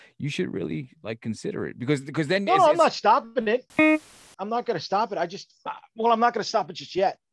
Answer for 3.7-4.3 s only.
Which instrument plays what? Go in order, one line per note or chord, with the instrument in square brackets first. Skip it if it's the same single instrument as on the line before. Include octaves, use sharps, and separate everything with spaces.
[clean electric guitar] D#4